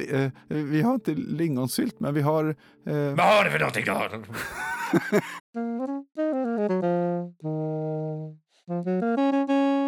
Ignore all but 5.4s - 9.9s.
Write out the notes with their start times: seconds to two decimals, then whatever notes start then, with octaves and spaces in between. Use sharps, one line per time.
5.56 A#3
5.79 C4
5.87 C#4
6.18 D#4
6.33 C4
6.45 A#3
6.57 G#3
6.69 F#3
6.82 F3
7.44 D#3
8.69 F3
8.86 F#3
9.01 A#3
9.17 C#4
9.32 C#4
9.49 C#4